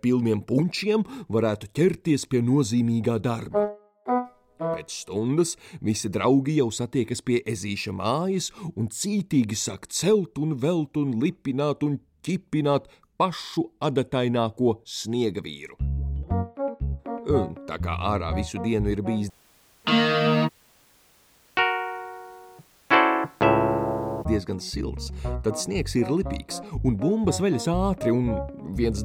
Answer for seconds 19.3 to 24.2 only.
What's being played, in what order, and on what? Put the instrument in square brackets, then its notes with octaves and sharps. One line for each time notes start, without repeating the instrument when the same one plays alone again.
[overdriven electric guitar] D#3 [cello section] A#3
[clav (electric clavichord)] F#4 A#4
C#4 E4 F#4 A4 C5 D5
C#2 A2 E5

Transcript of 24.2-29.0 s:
diezgan silts, tad sniegs ir lipīgs un bumbas veļas ātri. Un viens,